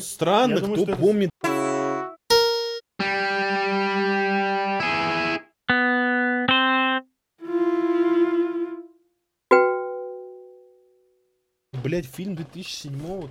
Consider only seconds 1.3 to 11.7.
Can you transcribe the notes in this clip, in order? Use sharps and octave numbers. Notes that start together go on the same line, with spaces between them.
C#3 E4 F#4
A#4
G3
E4 G#4
B3
C4 C5
E4 F4
F#4 B4 G5